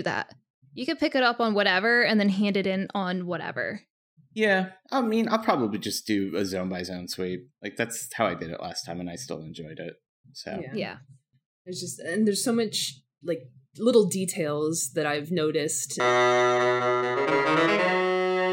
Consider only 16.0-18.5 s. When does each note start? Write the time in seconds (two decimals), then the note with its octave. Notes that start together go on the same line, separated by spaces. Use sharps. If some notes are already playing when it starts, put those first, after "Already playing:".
Already playing: B2
16.59 B2
16.80 B2
17.02 B2
17.16 C#3
17.27 D#3
17.31 C#3
17.45 D#3
17.56 E3
17.67 G#3
17.78 F#3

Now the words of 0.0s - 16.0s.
that. You could pick it up on whatever and then hand it in on whatever. yeah, I mean, I'll probably just do a zone by zone sweep. Like that's how I did it last time, and I still enjoyed it. So Yeah. Yeah. There's just and there's so much like little details that I've noticed,